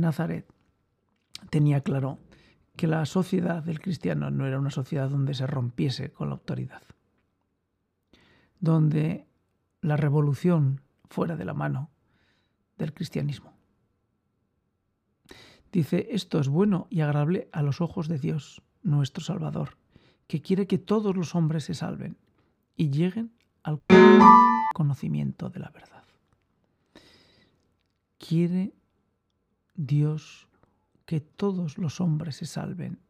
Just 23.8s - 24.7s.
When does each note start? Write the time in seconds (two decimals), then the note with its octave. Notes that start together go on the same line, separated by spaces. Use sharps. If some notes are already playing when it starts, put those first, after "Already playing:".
23.90 F#3 G#3 A#3
24.19 A5 B5 D6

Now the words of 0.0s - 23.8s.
Nazaret, tenía claro que la sociedad del cristiano no era una sociedad donde se rompiese con la autoridad, donde la revolución fuera de la mano del cristianismo. Dice, esto es bueno y agradable a los ojos de Dios, nuestro Salvador, que quiere que todos los hombres se salven y lleguen al